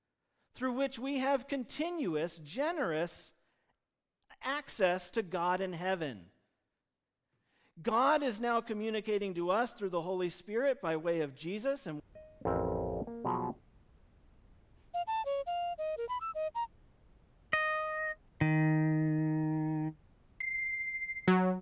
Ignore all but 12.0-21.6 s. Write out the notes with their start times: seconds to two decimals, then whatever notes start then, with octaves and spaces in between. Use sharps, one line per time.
12.15 D#5
12.45 A1 F2 C4 A#4 C5 G#5
13.07 A#3
13.25 B2 F3 F#3 G4 G#4
14.94 F5
15.07 A5
15.25 C#5
15.47 F5
15.78 D#5
15.97 A#4
16.09 B5
16.21 E6
16.35 D#5
16.55 A#5
17.53 D#5
18.41 D#3
20.40 C7
21.28 F#3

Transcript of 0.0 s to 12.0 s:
through which we have continuous, generous access to God in heaven. God is now communicating to us through the Holy Spirit by way of Jesus and